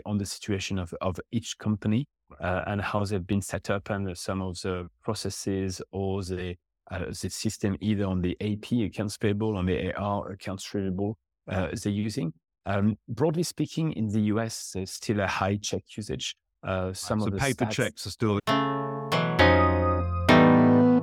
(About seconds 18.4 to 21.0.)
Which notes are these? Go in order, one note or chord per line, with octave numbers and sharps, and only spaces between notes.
C#3 A3
B2 E3 F#3
F2 F3 F#3 C#4 D#4 C5 D#6
A2 E3 G3 A3 B3 D#4